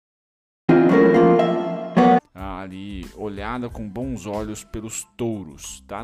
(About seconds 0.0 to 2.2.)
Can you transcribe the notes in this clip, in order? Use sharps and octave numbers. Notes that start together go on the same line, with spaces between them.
E3 C4 D4 D#4 F4 G#4
F#3 G#3 A3 C#4 E4 A#4
F3 A#3 F4
E5
F#3 A#3 B3 C#5